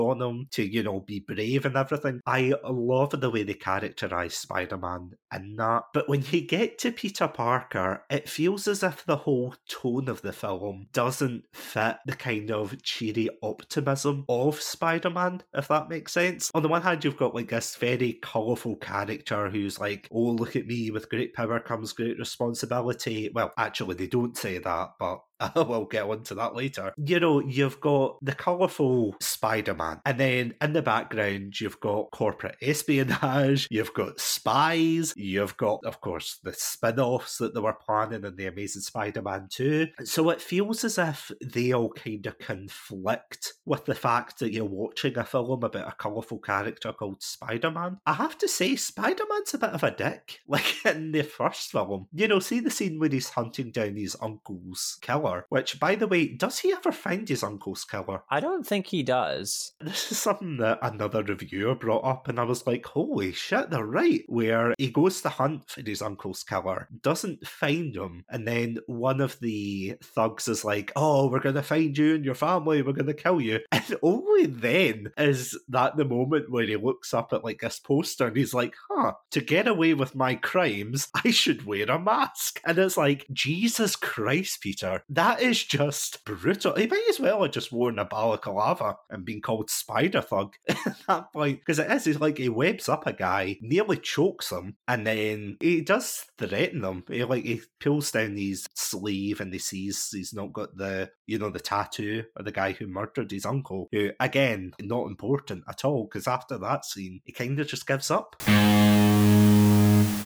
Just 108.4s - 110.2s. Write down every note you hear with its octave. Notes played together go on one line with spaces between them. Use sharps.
G#2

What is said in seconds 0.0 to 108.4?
on him to, you know, be brave and everything. I love the way they characterize Spider Man in that. But when you get to Peter Parker, it feels as if the whole tone of the film doesn't fit the kind of cheery optimism of Spider Man, if that makes sense. On the one hand, you've got like this very colourful character who's like, oh, look at me, with great power comes great responsibility. Well, actually, they don't say that, but we'll get onto that later. You know, you've got the colourful Spider Man, and then in the background, you've got corporate espionage, you've got spies, you've got, of course, the spin offs that they were planning in The Amazing Spider Man 2. So it feels as if they all kind of conflict with the fact that you're watching a film about a colourful character called Spider Man. I have to say, Spider Man's a bit of a dick. Like in the first film, you know, see the scene where he's hunting down his uncle's killer, which, by the way, does he ever find his uncle's killer? I don't think he does. This is something that another reviewer brought up, and I was like, holy shit, they're right. Where he goes to hunt for his uncle's killer, doesn't find him, and then one of the thugs is like, oh, we're going to find you and your family, we're going to kill you. And only then is that the moment where he looks up at like this poster and he's like, huh, to get away with my crimes, I should wear a mask. And it's like, Jesus Christ, Peter, that is just brutal. He might as well have just worn a balaclava and been called Spider Thug at that point. Because it is, he's like, he webs up a guy, nearly chokes him, and then he does threaten them. He like, he pulls down his sleeve and he sees he's not got the, you know, the tattoo of the guy who murdered his uncle, who, again, not important at all. Because after that scene, he kind of just gives up.